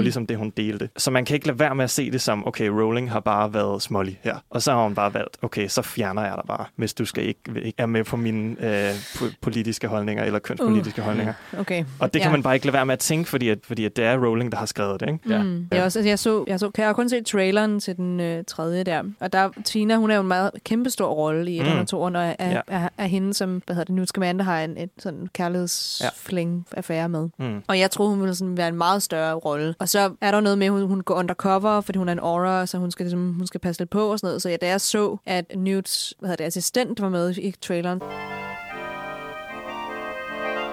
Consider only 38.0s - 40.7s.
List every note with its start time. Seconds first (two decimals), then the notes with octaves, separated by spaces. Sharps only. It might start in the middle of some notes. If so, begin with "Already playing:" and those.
Already playing: G2 D3 G3
38.09 A5 C6
38.29 F5 A5
38.68 F2 D3 G3 D#5 G5
39.47 F2 D3 A3 C5 D#5
39.67 A#5 D6
39.88 C5 D#5
40.27 D3 F3 A3
40.45 G5
40.55 F5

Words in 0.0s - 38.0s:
ligesom det, hun delte. Så man kan ikke lade være med at se det som, okay, Rowling har bare været smålig her. Og så har hun bare valgt, okay, så fjerner jeg dig bare, hvis du skal ikke, ikke er med på mine øh, po- politiske holdninger eller kønspolitiske Uh, holdninger. Okay. Og det kan Ja. man bare ikke lade være med at tænke, fordi, at, fordi at det er Rowling, der har skrevet det. Ikke? Ja. Mm. Jeg, også, altså, jeg, så, jeg, så, jeg har kun set traileren til den øh, tredje der. Og der, Tina, hun er jo en meget kæmpestor rolle i et Mm. og toeren, og er, Ja. er, er, er, hende, som hvad hedder det, Newt Scamander har en et sådan kærlighedsfling affære med. Mm. Og jeg troede, hun ville sådan være en meget større rolle. Og så er der noget med, at hun, hun går undercover, fordi hun er en aura, så hun skal, ligesom, hun skal passe lidt på og sådan noget. Så ja, da jeg så, at Newts hvad hedder det, assistent var med i traileren,